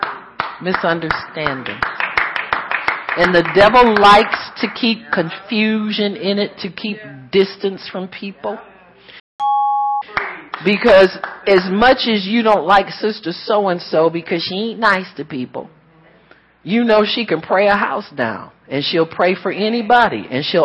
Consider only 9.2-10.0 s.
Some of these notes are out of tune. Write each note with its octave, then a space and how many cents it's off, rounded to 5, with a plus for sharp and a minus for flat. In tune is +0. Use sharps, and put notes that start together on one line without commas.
G#5 -5 C#6 +0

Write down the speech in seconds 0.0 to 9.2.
Misunderstandings. And the devil likes to keep confusion in it, to keep distance from people.